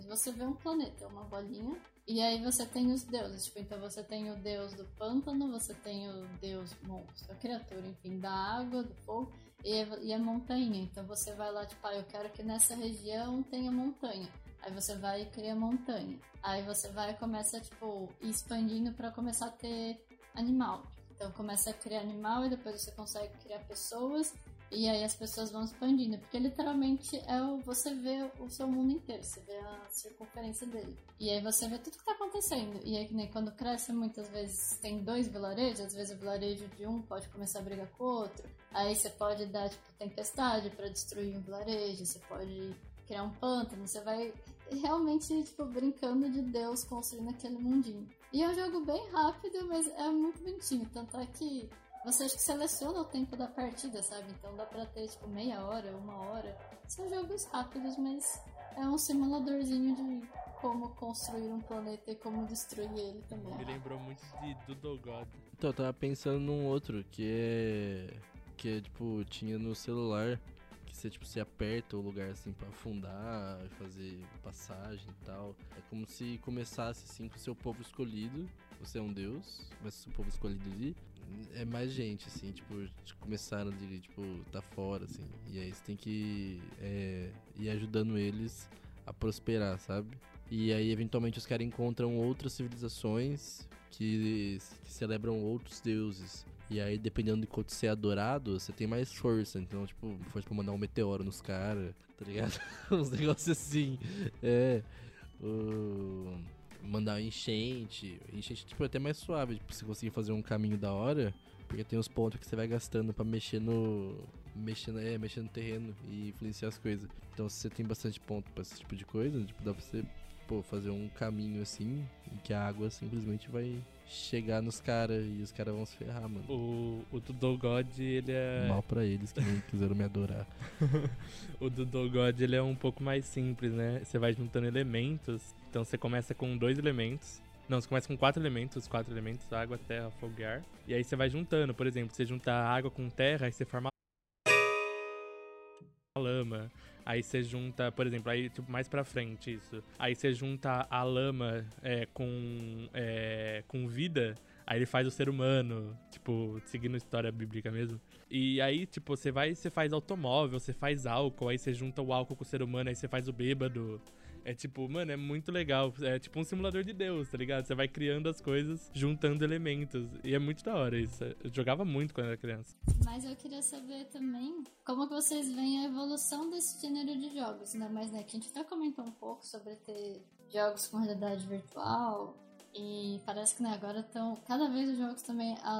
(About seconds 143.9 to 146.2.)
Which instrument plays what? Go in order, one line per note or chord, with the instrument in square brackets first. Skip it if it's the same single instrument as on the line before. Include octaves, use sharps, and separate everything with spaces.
[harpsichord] D#4 G#4 B4 C#5 A#5 D6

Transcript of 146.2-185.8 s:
lama. Aí você junta, por exemplo, aí tipo, mais pra frente isso. Aí você junta a lama é, com, é, com vida, aí ele faz o ser humano, tipo, seguindo história bíblica mesmo. E aí, tipo, você vai, você faz automóvel, você faz álcool, aí você junta o álcool com o ser humano, aí você faz o bêbado. É tipo, mano, é muito legal. É tipo um simulador de Deus, tá ligado? Você vai criando as coisas, juntando elementos. E é muito da hora isso. Eu jogava muito quando era criança. Mas eu queria saber também como que vocês veem a evolução desse gênero de jogos, né? Mas né, que a gente até comentou um pouco sobre ter jogos com realidade virtual e parece que né, agora estão cada vez os jogos também,